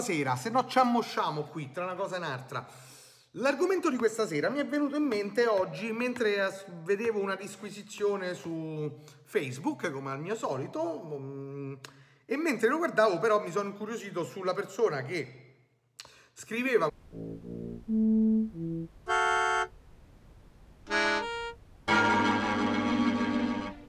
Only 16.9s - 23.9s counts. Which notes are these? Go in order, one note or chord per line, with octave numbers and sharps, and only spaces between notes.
A1
A#1
A3
E3
F#4 A4 F5 G6
G#3 D4 E4
A#4
G2 A#3 B3 D4 A#4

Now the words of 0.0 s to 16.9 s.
sera, se no ci ammosciamo qui tra una cosa e un'altra. L'argomento di questa sera mi è venuto in mente oggi mentre vedevo una disquisizione su Facebook, come al mio solito, mm, e mentre lo guardavo però mi sono incuriosito sulla persona che scriveva